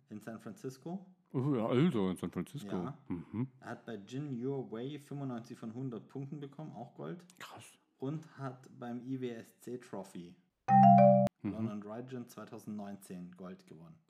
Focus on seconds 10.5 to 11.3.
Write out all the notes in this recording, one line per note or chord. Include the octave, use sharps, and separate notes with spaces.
C3 G3 G5
F5
D5